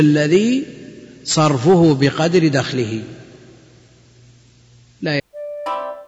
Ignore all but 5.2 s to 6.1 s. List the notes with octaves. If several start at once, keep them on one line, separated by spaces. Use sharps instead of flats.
D5
C4 E4 G4